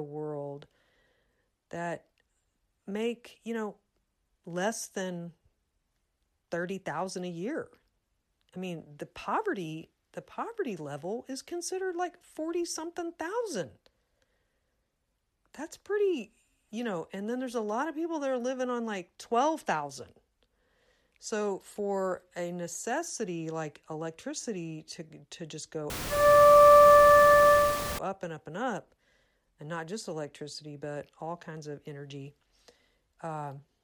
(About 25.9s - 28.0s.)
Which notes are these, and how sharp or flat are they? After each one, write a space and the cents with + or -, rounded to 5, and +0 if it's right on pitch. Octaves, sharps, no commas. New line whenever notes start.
D5 -10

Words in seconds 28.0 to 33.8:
up and up and up, and not just electricity but all kinds of energy, uh,